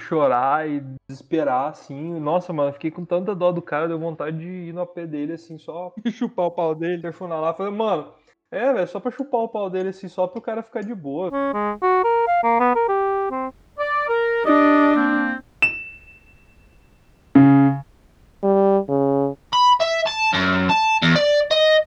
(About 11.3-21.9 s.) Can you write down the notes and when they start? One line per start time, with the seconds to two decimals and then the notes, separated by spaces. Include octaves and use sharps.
11.32 C#4
11.54 G#3
11.82 F#4
12.04 A#4
12.27 F5
12.43 A#3
12.60 B3
12.75 A#4
12.88 G4
13.31 C4
13.78 D5
14.08 A#4
14.46 D4 G4 D5 D#5
14.96 A#3 C4
15.62 E7
17.35 C#3
18.43 G3
18.89 C#3
19.53 B5
19.81 E5
20.07 A5
20.34 F#2
20.70 A5
21.02 E2
21.15 D5
21.51 D#5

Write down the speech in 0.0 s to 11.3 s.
chorar e desesperar, assim. Nossa, mano, eu fiquei com tanta dó do cara, deu vontade de ir no AP dele, assim, só Chupar o pau dele. telefonar lá. Falei, mano, é, velho, só pra chupar o pau dele, assim, só pro cara ficar de boa,